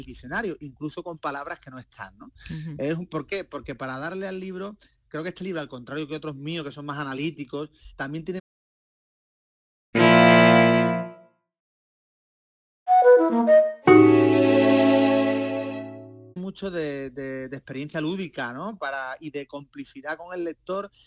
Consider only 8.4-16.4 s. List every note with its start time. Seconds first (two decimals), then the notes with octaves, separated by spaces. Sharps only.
9.95 A#2 F3 E4
12.88 F#5
13.03 B4
13.18 E4
13.31 A#3
13.47 D#5
13.87 A2 A3 C#4 D#4 F#4 G4 E5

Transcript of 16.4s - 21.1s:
mucho de, experiencia lúdica, ¿no? Para, y de complicidad con el lector